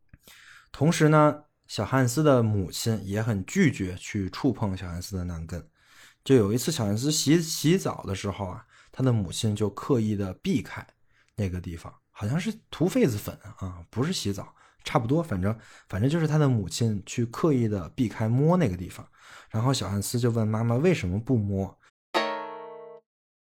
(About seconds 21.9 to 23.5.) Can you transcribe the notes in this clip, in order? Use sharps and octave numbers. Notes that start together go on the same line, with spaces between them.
D#3 A3 A#4 C#5 A#5